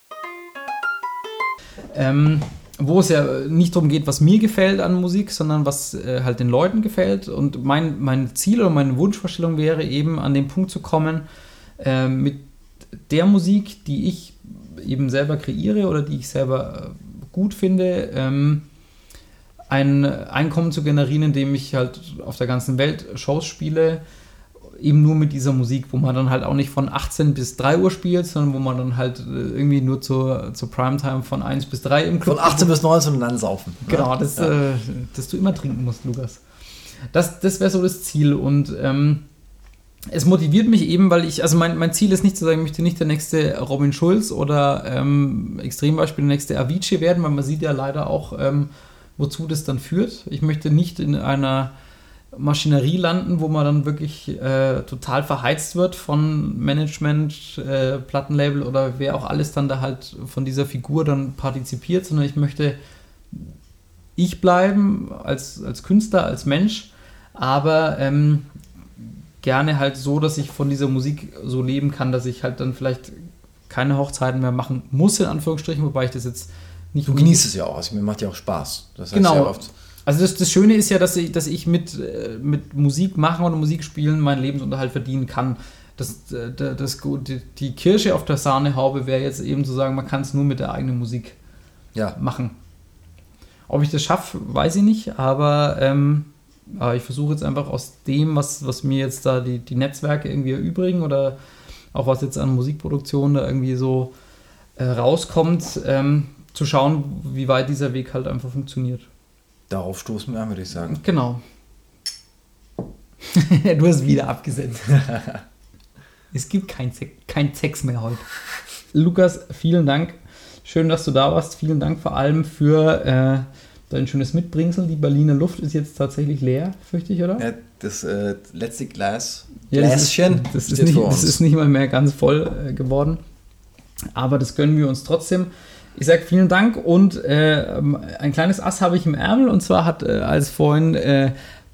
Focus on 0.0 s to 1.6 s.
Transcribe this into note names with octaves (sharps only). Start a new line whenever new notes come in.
D#5
F4
C#4
G#5
F6
B5
A4
C6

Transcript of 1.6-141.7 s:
Ähm, wo es ja nicht darum geht, was mir gefällt an Musik, sondern was äh, halt den Leuten gefällt. Und mein, mein Ziel oder meine Wunschvorstellung wäre eben an den Punkt zu kommen, äh, mit der Musik, die ich eben selber kreiere oder die ich selber äh, gut finde, ähm, ein Einkommen zu generieren, indem ich halt auf der ganzen Welt Shows spiele, eben nur mit dieser Musik, wo man dann halt auch nicht von 18 bis 3 Uhr spielt, sondern wo man dann halt äh, irgendwie nur zur, zur Primetime von 1 bis 3 im Club Von 18 bis 19 und dann saufen. ne? Genau, das, äh, dass du immer trinken musst, Lukas. Das, das wäre so das Ziel. Und ähm, es motiviert mich eben, weil ich, also mein, mein Ziel ist nicht zu sagen, ich möchte nicht der nächste Robin Schulz oder ähm, Extrembeispiel der nächste Avicii werden, weil man sieht ja leider auch, ähm, wozu das dann führt. Ich möchte nicht in einer Maschinerie landen, wo man dann wirklich äh, total verheizt wird von Management, äh, Plattenlabel oder wer auch alles dann da halt von dieser Figur dann partizipiert, sondern ich möchte ich bleiben als, als Künstler, als Mensch, aber ähm, gerne halt so, dass ich von dieser Musik so leben kann, dass ich halt dann vielleicht keine Hochzeiten mehr machen muss, in Anführungsstrichen, wobei ich das jetzt nicht Du genießt es ja auch, also mir macht ja auch Spaß. Das heißt Genau. ja oft, Also das, das Schöne ist ja, dass ich, dass ich mit, äh, mit Musik machen oder Musik spielen meinen Lebensunterhalt verdienen kann. Das, äh, das, das, die, die Kirsche auf der Sahnehaube wäre jetzt eben zu sagen, man kann es nur mit der eigenen Musik ja, machen. Ob ich das schaffe, weiß ich nicht, aber, ähm, aber ich versuche jetzt einfach aus dem, was, was mir jetzt da die, die Netzwerke irgendwie erübrigen oder auch was jetzt an Musikproduktion da irgendwie so äh, rauskommt, ähm, zu schauen, wie weit dieser Weg halt einfach funktioniert. darauf stoßen wir an, würde ich sagen. Genau. du hast wieder abgesetzt. es gibt kein, Se kein Sex mehr heute. Lukas, vielen Dank. Schön, dass du da warst. Vielen Dank vor allem für äh, dein schönes Mitbringsel. Die Berliner Luft ist jetzt tatsächlich leer, fürchte ich, oder? Ja, das äh, letzte Glas, Ja, das ist, das, ist nicht, das ist nicht mal mehr ganz voll äh, geworden. Aber das gönnen wir uns trotzdem. Ich sage vielen Dank und äh, ein kleines Ass habe ich im Ärmel und zwar hat, äh, als vorhin äh,